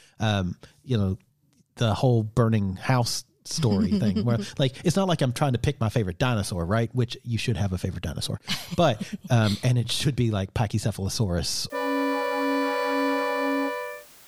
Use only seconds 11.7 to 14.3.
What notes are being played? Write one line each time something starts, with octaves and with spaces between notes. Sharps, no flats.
C#4 B4 D5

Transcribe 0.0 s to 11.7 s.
Um, you know, the whole burning house story thing where like it's not like I'm trying to pick my favorite dinosaur, right? Which you should have a favorite dinosaur. But um and it should be like Pachycephalosaurus